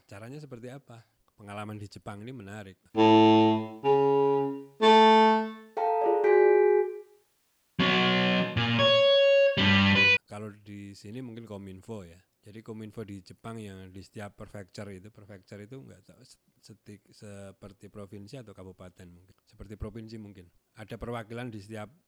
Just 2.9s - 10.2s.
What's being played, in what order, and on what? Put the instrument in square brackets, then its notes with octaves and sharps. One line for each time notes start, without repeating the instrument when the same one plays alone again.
[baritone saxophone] A2
C#3
A3
[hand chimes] A4 F5 G5 A5 A#5
F4 G#4 D5
F#4 G#4 G#5 G6 B6 D7
[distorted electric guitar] F#3 B3
A#2
C#5
G2 G3
B4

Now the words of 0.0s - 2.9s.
Caranya seperti apa? Pengalaman di Jepang ini menarik.